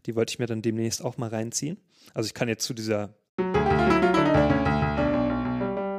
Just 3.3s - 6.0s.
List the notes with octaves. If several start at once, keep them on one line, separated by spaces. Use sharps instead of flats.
F#3
D2 G#4
G4
D2
F4
F#3 E4
F#3 F4
E4
D3
D#4
D2 D4
D2 C#4
D2
D2
B1 D4
B1
B1
B1
G3
G3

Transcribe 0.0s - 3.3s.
Die wollte ich mir dann demnächst auch mal reinziehen. Also ich kann jetzt zu dieser